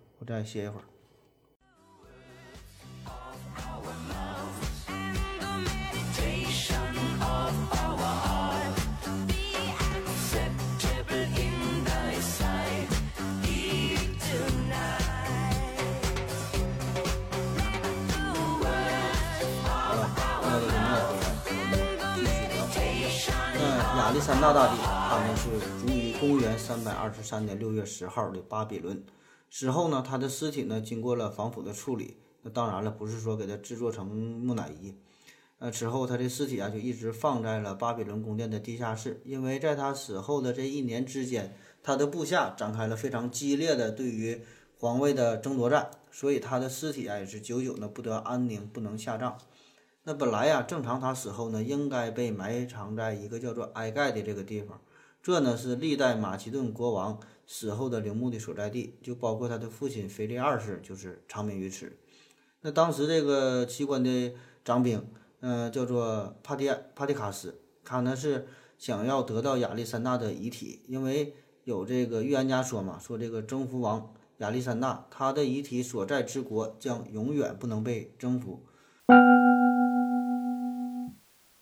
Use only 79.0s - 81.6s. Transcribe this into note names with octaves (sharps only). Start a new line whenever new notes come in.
B3 F#5 G5 F6